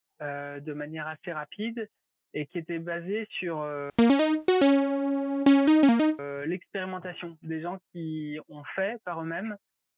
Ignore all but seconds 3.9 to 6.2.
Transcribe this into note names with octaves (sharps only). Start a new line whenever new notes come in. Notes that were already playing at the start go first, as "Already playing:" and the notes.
A#3
C#4
D#4
F#4
C#4
C#4
D#4
C#4
A#3
D#4